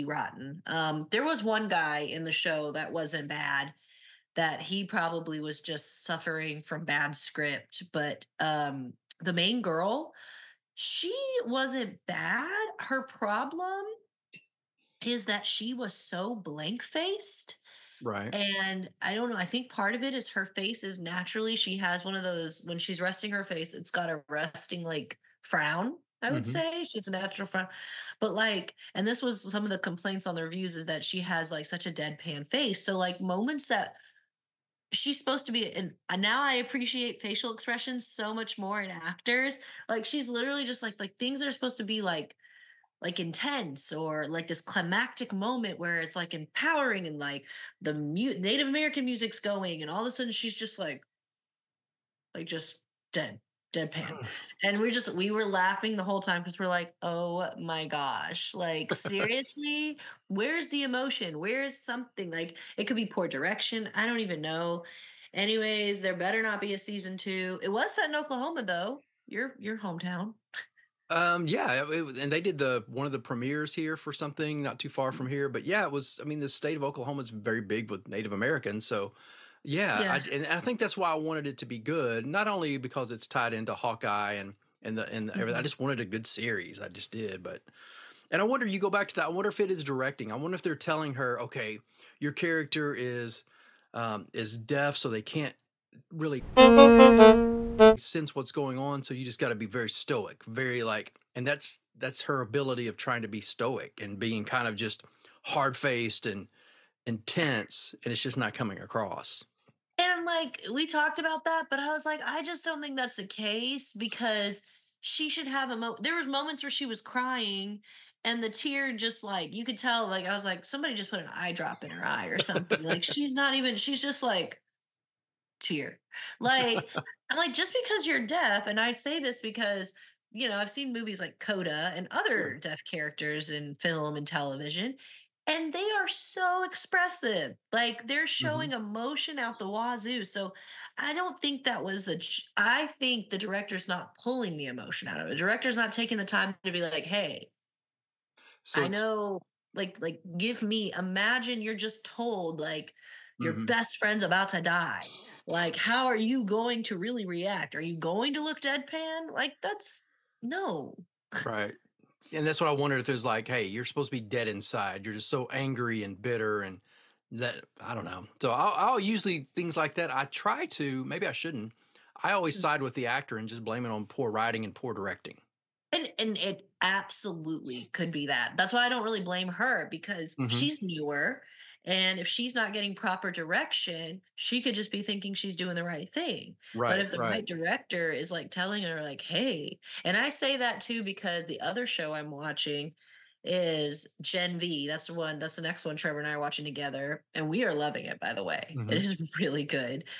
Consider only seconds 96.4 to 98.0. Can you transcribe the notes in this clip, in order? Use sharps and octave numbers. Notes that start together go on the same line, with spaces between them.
A#3 C4
C#4
C4
A3
A3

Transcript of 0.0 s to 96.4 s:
rotten. Um, there was one guy in the show that wasn't bad, that he probably was just suffering from bad script. But um, the main girl, she wasn't bad. Her problem is that she was so blank faced. Right. And I don't know. I think part of it is her face is naturally, she has one of those, when she's resting her face, it's got a resting like frown, I would Mhm. say. She's a natural frown. But like, and this was some of the complaints on the reviews is that she has like such a deadpan face. So like moments that she's supposed to be and now I appreciate facial expressions so much more in actors. Like she's literally just like like things that are supposed to be like like intense or like this climactic moment where it's like empowering and like the mu- Native American music's going and all of a sudden she's just like like just dead deadpan. Mm-hmm. And we just we were laughing the whole time because we're like oh my gosh. Like seriously? Where's the emotion? Where's something? Like it could be poor direction. I don't even know. Anyways there better not be a season two. It was set in oklahoma though. Your your hometown Um, yeah, it- and they did the one of the premieres here for something not too far from here. But yeah, it was. I mean, the state of Oklahoma is very big with Native Americans, so yeah, Yeah. I, and I think that's why I wanted it to be good. Not only because it's tied into Hawkeye and and the and everything. I just wanted a good series. I just did, but. And I wonder, you go back to that. I wonder if it is directing. I wonder if they're telling her, okay, your character is um, is deaf, so they can't really